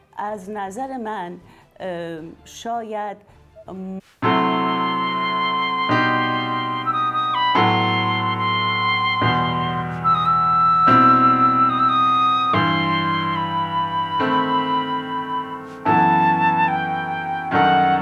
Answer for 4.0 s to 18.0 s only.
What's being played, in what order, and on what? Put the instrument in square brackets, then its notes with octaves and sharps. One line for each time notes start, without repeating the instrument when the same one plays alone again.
[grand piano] C3 F#3 A3 E4 A4 [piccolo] C6
[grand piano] B2 G3 D#4 G4
[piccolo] E6
D#6
D#6
B5
[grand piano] A2 F#3 B3 E4 A4 [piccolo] C6
[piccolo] C6
[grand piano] E2 B2 G3 B3
[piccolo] E6
D#6
E6
[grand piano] B2 G3 C4 E4
[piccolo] D#6
E6
D#6
[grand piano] G2 E3 G3 [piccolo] C6
[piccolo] B5
[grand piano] D#3 A3 C4
[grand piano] F#2 E3 B3 E4 A4 [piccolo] A5
[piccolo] G5
[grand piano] F#2 D#3 G3 D#4 A4 [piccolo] F#5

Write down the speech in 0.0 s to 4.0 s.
از نظر من شاید